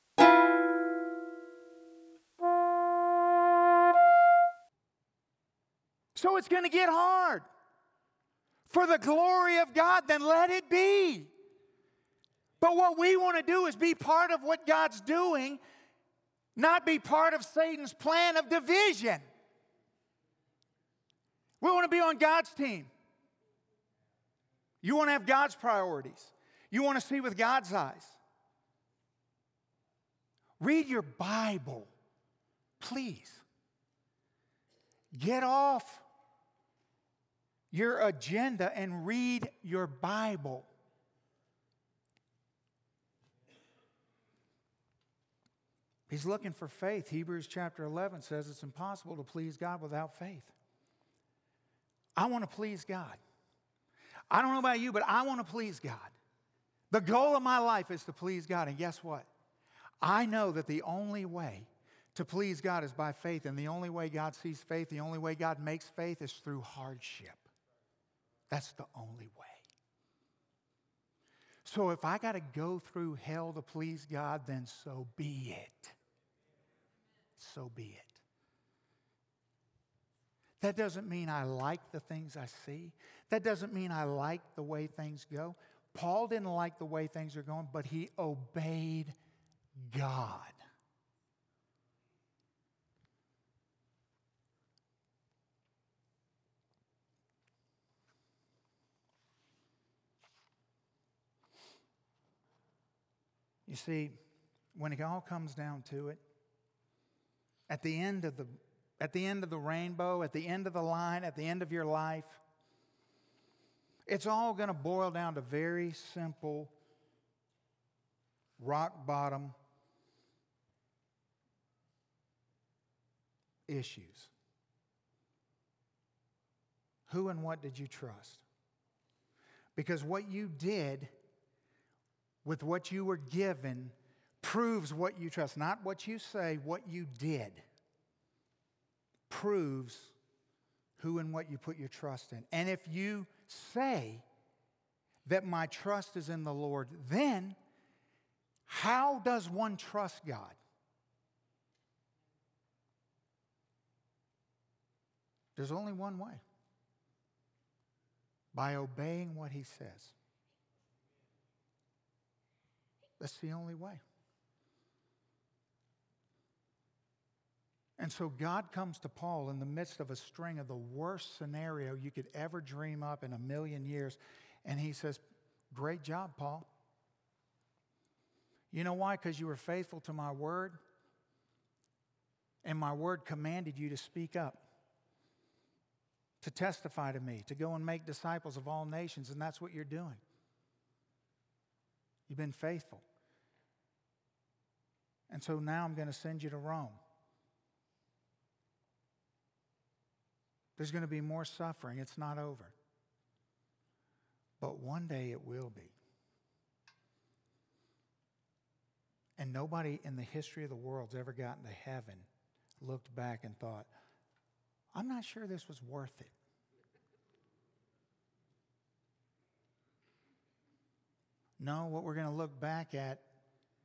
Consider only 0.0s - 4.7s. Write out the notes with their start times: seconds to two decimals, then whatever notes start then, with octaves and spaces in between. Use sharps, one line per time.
0.18 E4 F4 B4 G#5
2.41 F4
3.94 F5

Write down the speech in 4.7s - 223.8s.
So it's going to get hard. For the glory of God, then let it be. But what we want to do is be part of what God's doing, not be part of Satan's plan of division. We want to be on God's team. You want to have God's priorities. You want to see with God's eyes. Read your Bible, please. Get off your agenda and read your Bible. He's looking for faith. Hebrews chapter 11 says it's impossible to please God without faith. I want to please God. I don't know about you, but I want to please God. The goal of my life is to please God. And guess what? I know that the only way to please God is by faith. And the only way God sees faith, the only way God makes faith is through hardship. That's the only way. So if I got to go through hell to please God, then so be it. So be it. That doesn't mean I like the things I see. That doesn't mean I like the way things go. Paul didn't like the way things are going, but he obeyed God. You see, when it all comes down to it, at the end of the at the end of the rainbow, at the end of the line, at the end of your life, it's all going to boil down to very simple, rock bottom issues. Who and what did you trust? Because what you did with what you were given proves what you trust. Not what you say, what you did proves who and what you put your trust in. And if you say that my trust is in the Lord, then how does one trust God? There's only one way by obeying what He says. That's the only way. And so God comes to Paul in the midst of a string of the worst scenario you could ever dream up in a million years. And he says, Great job, Paul. You know why? Because you were faithful to my word, and my word commanded you to speak up, to testify to me, to go and make disciples of all nations, and that's what you're doing. You've been faithful. And so now I'm going to send you to Rome. There's going to be more suffering. It's not over. But one day it will be. And nobody in the history of the world's ever gotten to heaven, looked back and thought, I'm not sure this was worth it. No, what we're going to look back at